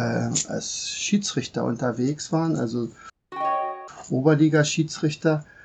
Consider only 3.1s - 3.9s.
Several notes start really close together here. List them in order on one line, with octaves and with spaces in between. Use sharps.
F#4 G5 D#5 C#5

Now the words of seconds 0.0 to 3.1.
als Schiedsrichter unterwegs waren, also